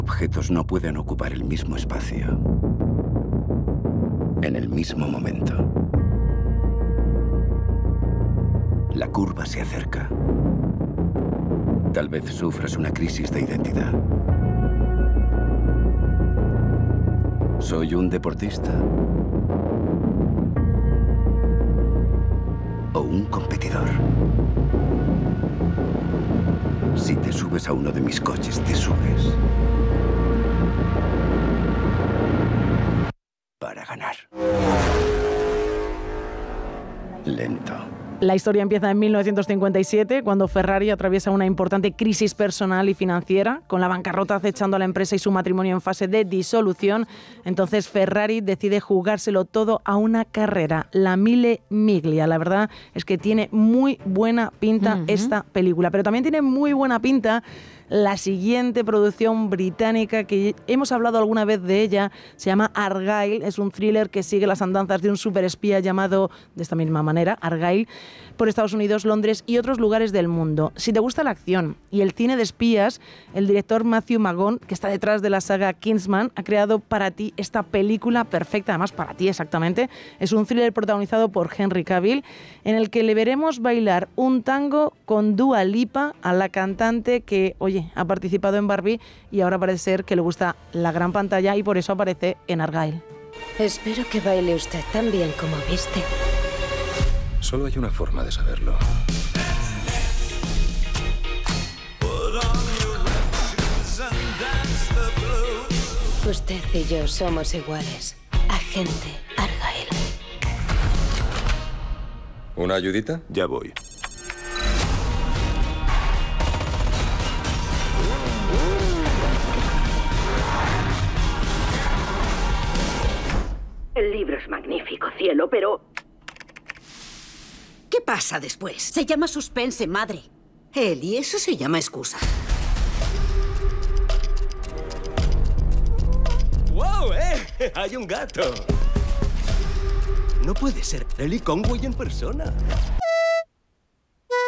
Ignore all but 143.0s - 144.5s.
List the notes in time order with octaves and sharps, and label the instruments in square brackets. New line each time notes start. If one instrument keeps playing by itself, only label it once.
[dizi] F#5
E5
B4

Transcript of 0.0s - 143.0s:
objetos no pueden ocupar el mismo espacio en el mismo momento. La curva se acerca. Tal vez sufras una crisis de identidad. ¿Soy un deportista? ¿O un competidor? Si te subes a uno de mis coches, te subes. Para ganar. Lento. La historia empieza en 1957, cuando Ferrari atraviesa una importante crisis personal y financiera, con la bancarrota acechando a la empresa y su matrimonio en fase de disolución. Entonces Ferrari decide jugárselo todo a una carrera, la Mille Miglia. La verdad es que tiene muy buena pinta esta película, pero también tiene muy buena pinta la siguiente producción británica que hemos hablado alguna vez de ella, se llama Argyle, es un thriller que sigue las andanzas de un superespía llamado de esta misma manera, Argyle, por Estados Unidos, Londres y otros lugares del mundo. Si te gusta la acción y el cine de espías, el director Matthew Magon, que está detrás de la saga Kingsman, ha creado para ti esta película perfecta, además para ti exactamente. Es un thriller protagonizado por Henry Cavill, en el que le veremos bailar un tango con Dua Lipa, a la cantante que, oye, ha participado en Barbie y ahora parece ser que le gusta la gran pantalla y por eso aparece en Argyle. Espero que baile usted tan bien como viste. Solo hay una forma de saberlo. Usted y yo somos iguales. Agente Argyle. ¿Una ayudita? Ya voy. El libro es magnífico, cielo, pero... ¿Qué pasa después? Se llama suspense, madre. Él y eso se llama excusa. ¡Wow, eh! Hay un gato. No puede ser Ellie Conway en persona.